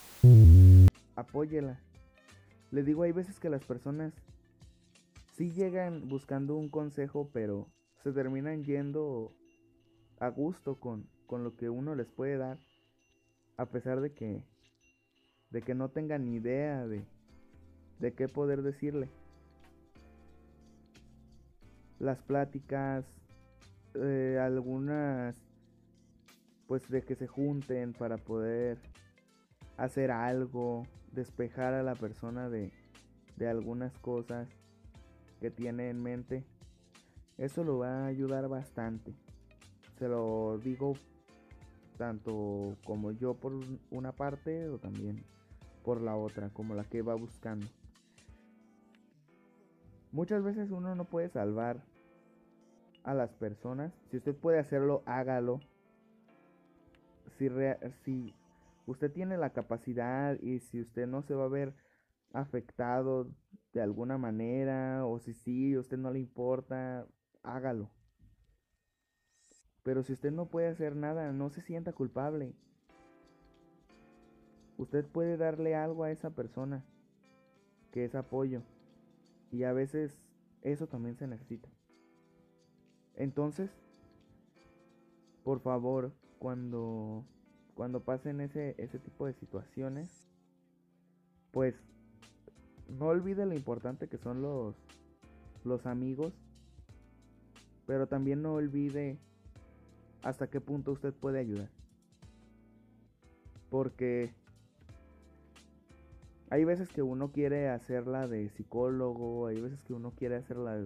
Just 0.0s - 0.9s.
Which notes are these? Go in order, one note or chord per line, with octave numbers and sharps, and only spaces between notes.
B2
A2
E2
F#2